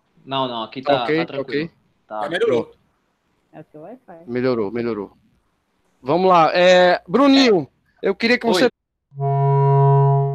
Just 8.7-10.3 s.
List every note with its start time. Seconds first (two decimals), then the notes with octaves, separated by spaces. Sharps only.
9.13 C#3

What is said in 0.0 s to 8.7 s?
não, não. Aqui tá, okay, tá tranquilo. Ok, tá. melhorou. É o teu Wi-Fi. Melhorou, melhorou. Vamos lá. É, Bruninho, eu queria que você Oi.